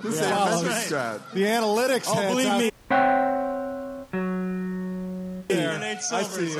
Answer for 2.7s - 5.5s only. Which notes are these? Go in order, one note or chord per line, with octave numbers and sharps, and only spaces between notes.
C4 C#5 E5 F#5 G5
F#3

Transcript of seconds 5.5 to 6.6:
there. Nate I see you.